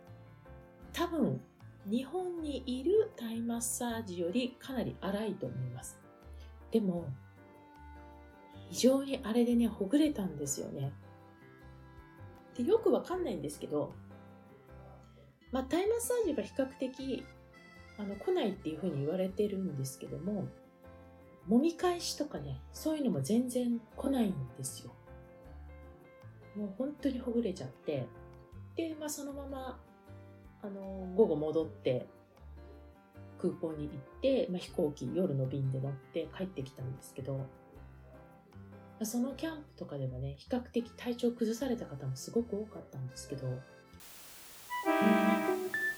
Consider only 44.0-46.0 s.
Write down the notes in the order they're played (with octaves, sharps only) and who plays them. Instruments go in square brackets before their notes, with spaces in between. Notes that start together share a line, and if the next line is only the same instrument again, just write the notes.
[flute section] B5
D#4 E4 G4
[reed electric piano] G3 A3
F#4
A6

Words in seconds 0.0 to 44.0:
多分、日本にいるタイマッサージよりかなり荒いと思います。でも、非常にあれでね、ほぐれたんですよね。でよくわかんないんですけど、まあ、タイマッサージは比較的あの来ないっていうふうに言われてるんですけども、揉み返しとかね、そういうのも全然来ないんですよ。もう本当にほぐれちゃって、で、まあ、そのまま、あの、午後戻って空港に行って、まあ、飛行機夜の便で乗って帰ってきたんですけど、そのキャンプとかではね、比較的体調崩された方もすごく多かったんですけど、